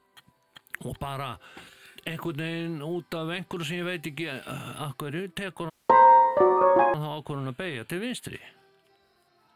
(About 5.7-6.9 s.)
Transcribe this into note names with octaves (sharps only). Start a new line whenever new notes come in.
C5 A#5 B5
F#4 D5
C#5 D#6
F4 G#5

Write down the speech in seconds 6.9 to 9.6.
hann þá ákvörðun að beigja til vinstri?